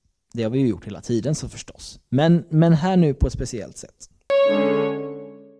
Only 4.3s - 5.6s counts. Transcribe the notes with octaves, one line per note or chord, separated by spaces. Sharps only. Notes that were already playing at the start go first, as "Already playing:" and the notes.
Already playing: C#5
D3 G#3 C#4